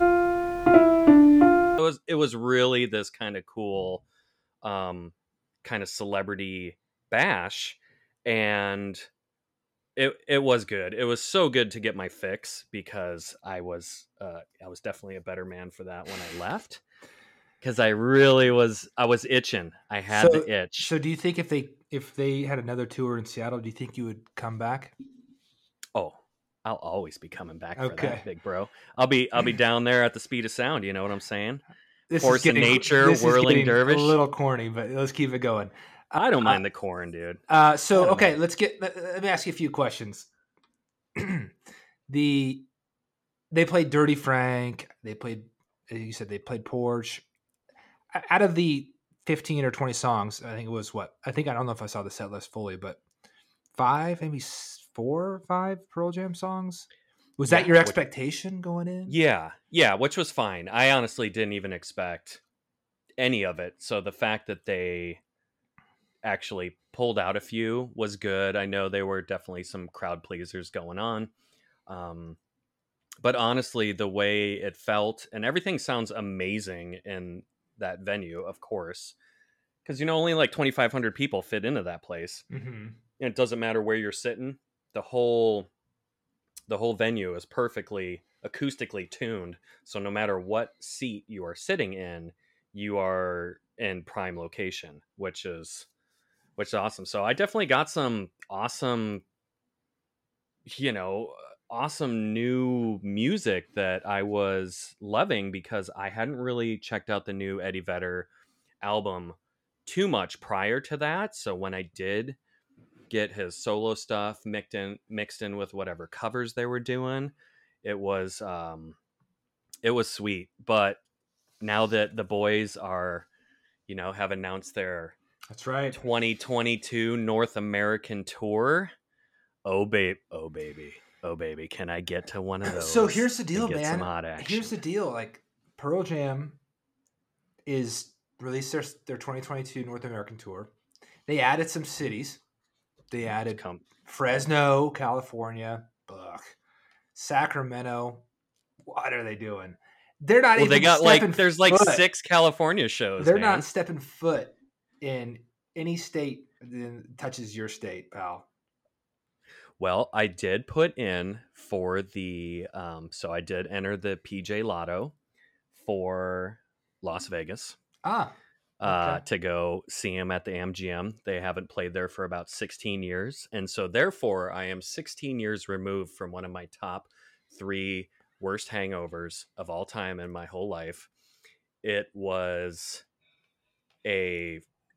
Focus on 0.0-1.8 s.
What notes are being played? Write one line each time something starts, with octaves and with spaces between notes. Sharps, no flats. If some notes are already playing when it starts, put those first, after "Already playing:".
Already playing: F4
F4
E4
D4
F4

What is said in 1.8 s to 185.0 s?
it was, it was really this kind of cool, um, kind of celebrity bash, and it it was good. It was so good to get my fix because I was uh, I was definitely a better man for that when I left. Because I really was, I was itching. I had So- the itch. so do you think if they if they had another tour in Seattle, do you think you would come back? Oh, I'll always be coming back for Okay. that, big bro. I'll be I'll be down there at the speed of sound. You know what I'm saying? This Force of nature, whirling getting dervish. A little corny, but let's keep it going. I don't mind the corn, dude. Uh, so okay, know. let's get. Let, let me ask you a few questions. the they played Dirty Frank. They played. You said they played Porch. Out of the fifteen or twenty songs, I think it was what I think. I don't know if I saw the set list fully, but five, maybe four or five Pearl Jam songs. Was that Yeah, your which- expectation going in? Yeah, yeah, which was fine. I honestly didn't even expect any of it. So the fact that they actually pulled out a few was good. I know there were definitely some crowd pleasers going on. Um, but honestly, the way it felt and everything sounds amazing in that venue, of course, because you know only like twenty five hundred people fit into that place. Mm-hmm. And it doesn't matter where you're sitting. The whole the whole venue is perfectly acoustically tuned. So no matter what seat you are sitting in, you are in prime location, which is which is awesome. So I definitely got some awesome you know, awesome new music that I was loving because I hadn't really checked out the new Eddie Vedder album too much prior to that. So when I did get his solo stuff mixed in mixed in with whatever covers they were doing, it was um it was sweet. But now that the boys are, you know, have announced their That's right. 2022 North American tour, oh babe, oh baby. Oh baby, can I get to one of those? So here's the deal, man. Here's the deal. Like Pearl Jam is released their their 2022 North American tour. They added some cities. They added Come, Fresno, California, ugh. Sacramento. What are they doing? They're not well, even they got like stepping there's like six California shows. They're man. not stepping foot in any state that touches your state, pal. Well, I did put in for the um, so I did enter the PJ Lotto for Las Vegas Ah, uh, to go see him at the MGM. They haven't played there for about 16 years, and so therefore I am 16 years removed from one of my top three worst hangovers of all time in my whole life. It was a